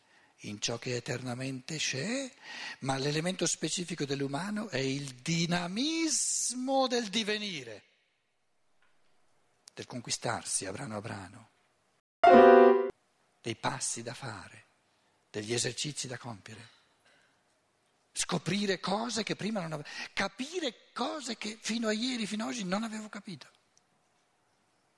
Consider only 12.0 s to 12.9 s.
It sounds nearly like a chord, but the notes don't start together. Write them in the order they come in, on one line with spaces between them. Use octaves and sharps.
F5 F#4 C4 B3 G4